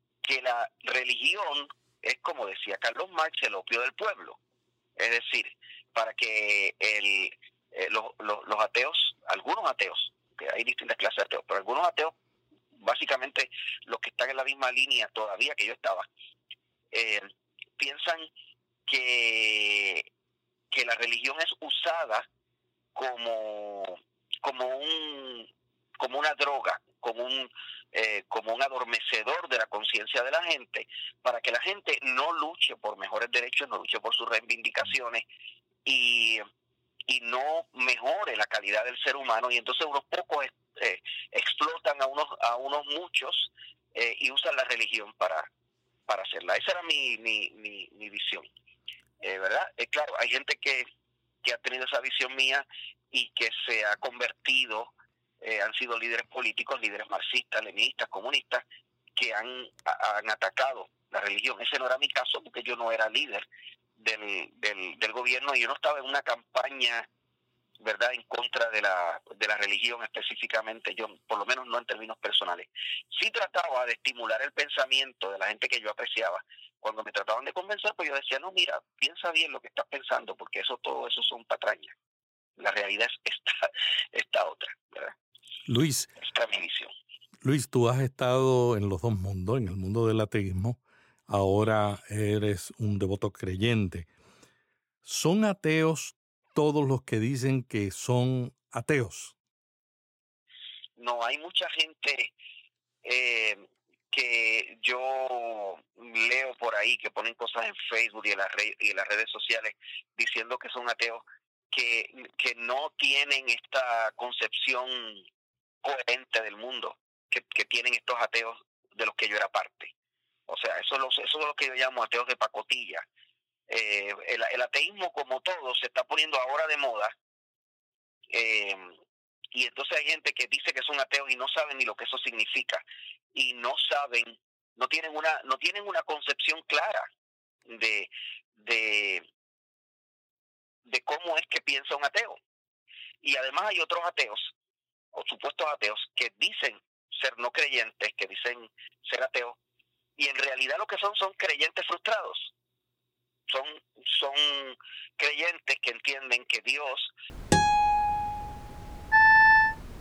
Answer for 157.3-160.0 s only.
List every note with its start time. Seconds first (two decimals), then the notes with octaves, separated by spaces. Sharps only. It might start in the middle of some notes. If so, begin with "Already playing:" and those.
157.52 G#5
159.13 A5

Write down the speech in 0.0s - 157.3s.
que la religión es como decía Carlos Marx, el opio del pueblo. Es decir, para que el, eh, los, los, ateos, algunos ateos, que hay distintas clases de ateos, pero algunos ateos, básicamente los que están en la misma línea todavía que yo estaba, eh, piensan que, que la religión es usada como, como un como una droga, como un, eh, como un adormecedor de la conciencia de la gente, para que la gente no luche por mejores derechos, no luche por sus reivindicaciones y, y no mejore la calidad del ser humano. Y entonces unos pocos eh, explotan a unos, a unos muchos eh, y usan la religión para, para hacerla. Esa era mi, mi, mi, mi visión. ¿Verdad? claro, hay gente que, que ha tenido esa visión mía y que se ha convertido eh, han sido líderes políticos, líderes marxistas, leninistas, comunistas, que han, han atacado la religión. Ese no era mi caso porque yo no era líder del, del, gobierno y yo no estaba en una campaña verdad en contra de la de la religión específicamente yo por lo menos no en términos personales. Sí trataba de estimular el pensamiento de la gente que yo apreciaba. Cuando me trataban de convencer pues yo decía no mira piensa bien lo que estás pensando porque eso todo eso son patrañas la realidad es esta esta otra verdad Luis. Luis, tú has estado en los dos mundos, en el mundo del ateísmo, ahora eres un devoto creyente. ¿Son ateos todos los que dicen que son ateos? No, hay mucha gente eh, que yo leo por ahí, que ponen cosas en Facebook y en, las y en las redes sociales diciendo que son ateos, que, que no tienen esta concepción coherente del mundo que, tienen estos ateos de los que yo era parte. O sea, eso, eso es lo que yo llamo ateos de pacotilla. Eh, el, ateísmo, como todo, se está poniendo ahora de moda. Eh, y entonces hay gente que dice que son ateos y no saben ni lo que eso significa. Y no saben, no tienen una, no tienen una concepción clara de, de, de cómo es que piensa un ateo. Y además hay otros ateos o supuestos ateos que dicen ser no creyentes, que dicen ser ateos, y en realidad lo que son son creyentes frustrados. Son, son creyentes que entienden que Dios